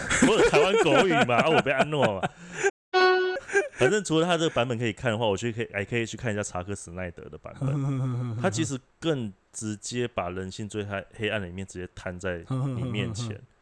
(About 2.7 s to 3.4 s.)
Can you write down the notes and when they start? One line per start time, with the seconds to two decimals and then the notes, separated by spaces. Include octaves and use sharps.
2.94 F#4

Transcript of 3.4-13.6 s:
反正除了他这个版本可以看的话，我去可以还可以去看一下查克·史奈德的版本。他其实更直接把人性最黑黑暗的一面直接摊在你面前。